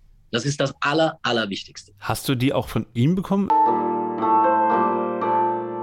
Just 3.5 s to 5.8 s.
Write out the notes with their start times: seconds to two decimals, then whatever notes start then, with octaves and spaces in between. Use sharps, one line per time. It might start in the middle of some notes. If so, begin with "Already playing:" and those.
Already playing: D#3 A4
3.66 A#2 G3 A#3
4.18 A2 A3
4.44 C5
4.70 A#2 G3 A#3
5.21 A#2 A3 D5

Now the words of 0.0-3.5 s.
Das ist das Aller, Allerwichtigste. Hast du die auch von ihm bekommen?